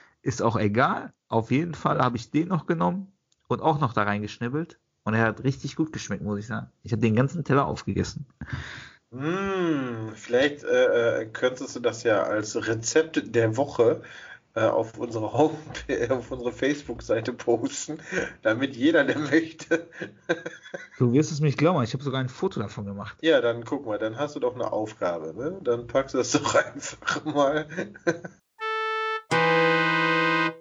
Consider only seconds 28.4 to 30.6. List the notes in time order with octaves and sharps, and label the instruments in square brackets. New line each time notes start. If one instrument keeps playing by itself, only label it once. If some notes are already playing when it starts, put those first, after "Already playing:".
[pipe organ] A4
[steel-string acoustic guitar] E3 [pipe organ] D#4 B4 C5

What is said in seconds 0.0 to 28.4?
Ist auch egal. Auf jeden Fall habe ich den noch genommen und auch noch da reingeschnibbelt. Und er hat richtig gut geschmeckt, muss ich sagen. Ich habe den ganzen Teller aufgegessen. Hm, vielleicht äh, äh, könntest du das ja als Rezept der Woche äh, auf unsere Homepage, auf unsere Facebook-Seite posten, damit jeder, der möchte. Du wirst es mir nicht glauben, ich habe sogar ein Foto davon gemacht. ja, dann guck mal, dann hast du doch eine Aufgabe, ne? Dann packst du das doch einfach mal.